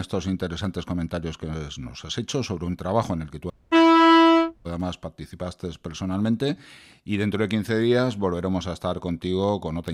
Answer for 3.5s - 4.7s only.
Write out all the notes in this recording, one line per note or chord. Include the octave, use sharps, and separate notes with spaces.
E4